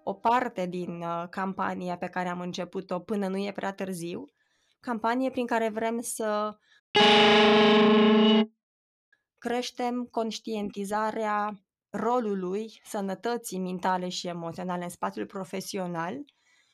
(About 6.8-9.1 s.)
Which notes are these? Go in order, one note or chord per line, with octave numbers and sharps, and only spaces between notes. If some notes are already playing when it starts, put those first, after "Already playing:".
A3 G#4